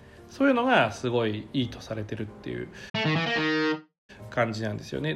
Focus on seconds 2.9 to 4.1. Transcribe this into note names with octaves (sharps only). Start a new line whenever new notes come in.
A3
D#3
E3
A#3
D#3